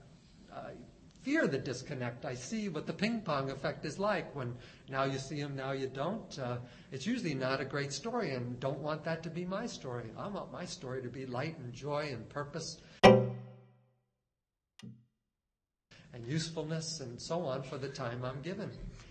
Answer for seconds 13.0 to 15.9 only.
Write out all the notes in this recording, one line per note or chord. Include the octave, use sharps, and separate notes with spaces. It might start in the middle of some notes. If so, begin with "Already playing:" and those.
B2 G3 C5 G5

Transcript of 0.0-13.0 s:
I fear the disconnect. I see what the ping pong effect is like when now you see him, now you don't. Uh, it's usually not a great story, and don't want that to be my story. I want my story to be light and joy and purpose